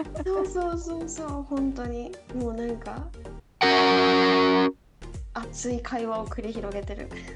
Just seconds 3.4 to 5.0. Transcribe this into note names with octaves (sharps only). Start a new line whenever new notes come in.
C#4 F#4 A#4 F#5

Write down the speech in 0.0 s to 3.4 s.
そうそうそうそう本当にもうなんか